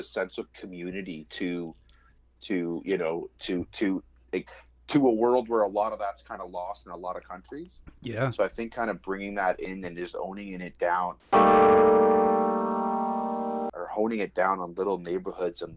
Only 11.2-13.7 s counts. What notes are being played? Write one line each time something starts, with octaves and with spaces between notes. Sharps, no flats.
G3 A3 A#3 D#4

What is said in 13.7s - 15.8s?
or honing it down on little neighborhoods and